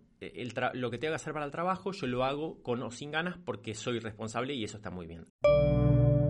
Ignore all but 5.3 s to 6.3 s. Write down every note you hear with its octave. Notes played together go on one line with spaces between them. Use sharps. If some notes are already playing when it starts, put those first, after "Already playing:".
B1 D3 D5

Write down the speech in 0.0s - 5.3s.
lo que tengo que hacer para el trabajo, yo lo hago con o sin ganas porque soy responsable y eso está muy bien.